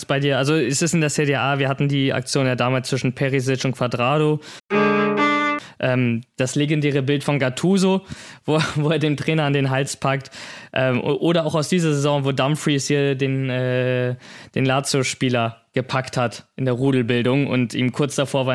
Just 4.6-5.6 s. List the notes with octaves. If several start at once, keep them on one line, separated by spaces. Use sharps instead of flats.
D3 G#3
D4